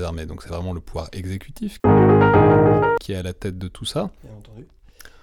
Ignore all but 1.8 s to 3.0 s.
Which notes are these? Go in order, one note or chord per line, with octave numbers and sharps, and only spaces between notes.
G#1 G#2 D#3 G#4
F#4
G#4
A#4
A#1 G#2 D#3 G#4
A#4
G#4
A#4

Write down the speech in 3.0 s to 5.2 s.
qui est à la tête de tout ça. Bien entendu.